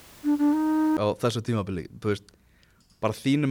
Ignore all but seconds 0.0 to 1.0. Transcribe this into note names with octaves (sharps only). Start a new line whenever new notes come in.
D4
D4
D#4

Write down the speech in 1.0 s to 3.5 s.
á þessu tímabili. Bara þínu